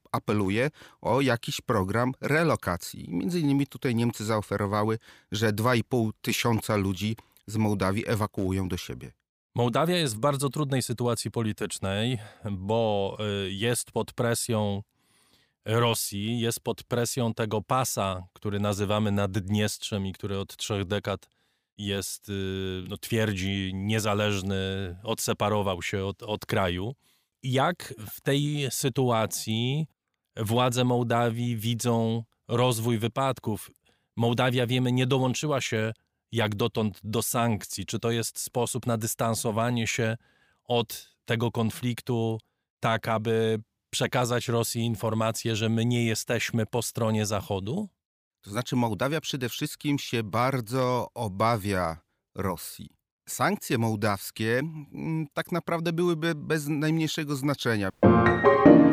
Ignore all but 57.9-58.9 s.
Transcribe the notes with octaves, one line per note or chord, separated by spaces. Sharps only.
F2 A#2 A3 C5
A#6
G4 G#4 C#5 G5 C6 C#6
C#3 E3 F3 A#3 D4 D#4